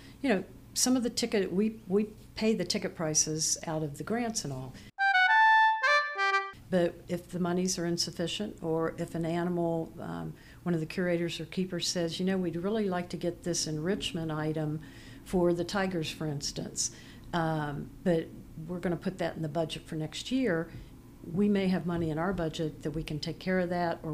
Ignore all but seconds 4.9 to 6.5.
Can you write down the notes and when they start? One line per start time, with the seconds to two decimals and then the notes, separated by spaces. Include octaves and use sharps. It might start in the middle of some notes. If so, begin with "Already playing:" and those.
4.99 G5
5.14 F#5
5.29 A5
5.83 C5
5.87 D5
6.17 G4
6.32 G4